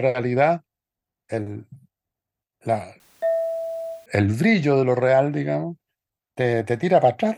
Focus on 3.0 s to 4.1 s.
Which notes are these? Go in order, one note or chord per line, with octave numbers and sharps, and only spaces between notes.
E5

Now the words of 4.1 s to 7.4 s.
el brillo de lo real, digamos, te, te tira para atrás